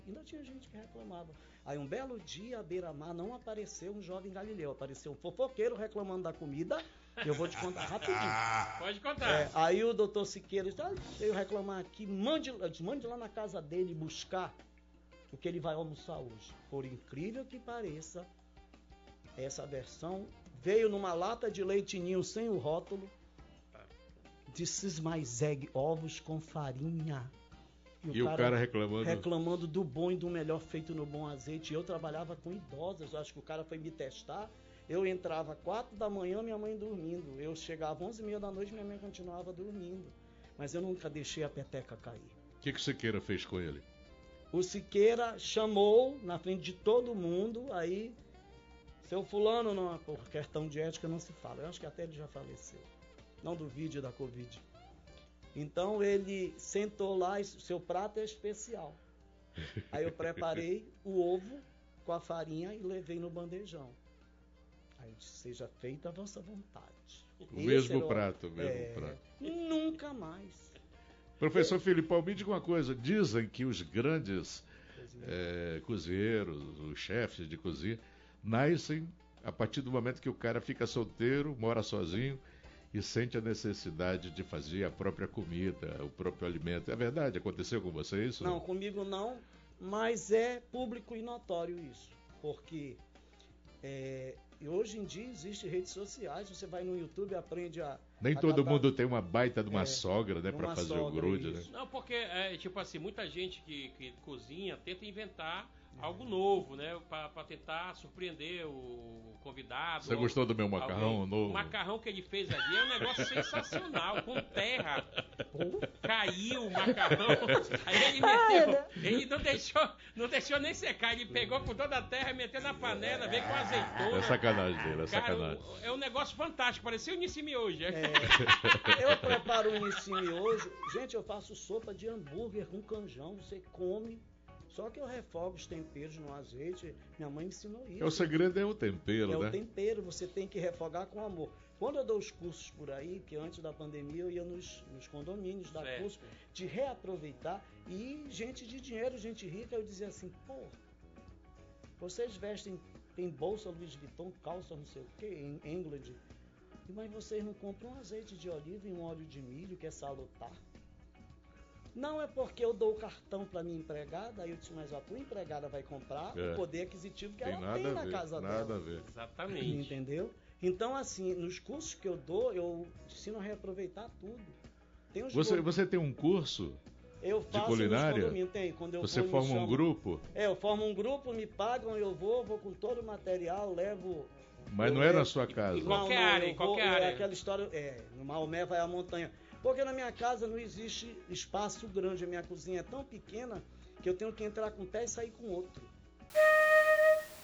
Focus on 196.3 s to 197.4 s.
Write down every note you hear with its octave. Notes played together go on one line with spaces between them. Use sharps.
D#5